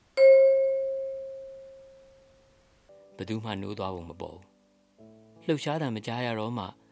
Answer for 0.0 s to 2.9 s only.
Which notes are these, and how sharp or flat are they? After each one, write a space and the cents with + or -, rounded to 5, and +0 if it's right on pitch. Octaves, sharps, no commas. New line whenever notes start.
C5 +45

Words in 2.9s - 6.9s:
ဘသူမှနိုးသွားဖို့မပေါ်ဘူးလှုပ်ရှားတာမကြားရတော့မှ